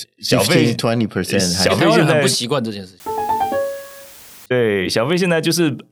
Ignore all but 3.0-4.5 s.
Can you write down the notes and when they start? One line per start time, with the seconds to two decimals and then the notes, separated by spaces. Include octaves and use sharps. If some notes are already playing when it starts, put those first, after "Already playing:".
3.06 A4
3.18 G#5
3.29 A5
3.40 G5
3.52 C#5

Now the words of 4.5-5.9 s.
对，小费现在就是